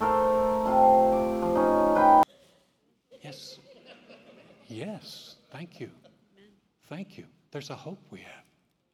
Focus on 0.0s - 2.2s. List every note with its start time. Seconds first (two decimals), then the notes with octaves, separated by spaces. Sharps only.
0.01 A3 A4 A#4 C5
0.66 C3 F4 A5
1.12 D6
1.42 F3
1.55 C#4 D#4
1.95 F4 B4 G5 B5